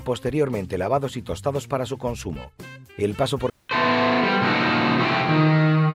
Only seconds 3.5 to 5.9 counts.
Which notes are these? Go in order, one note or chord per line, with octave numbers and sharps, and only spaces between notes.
B3 E4 A4 C5
G3
A#2 C#3 F3 D#4 F#4 A4
C3 F3 A3 E4 G4
D#3